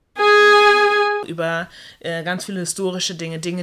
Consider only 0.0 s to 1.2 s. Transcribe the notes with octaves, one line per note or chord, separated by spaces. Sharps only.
G#4 G#5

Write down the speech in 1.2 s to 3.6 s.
über äh, ganz viele historische Dinge, Dinge,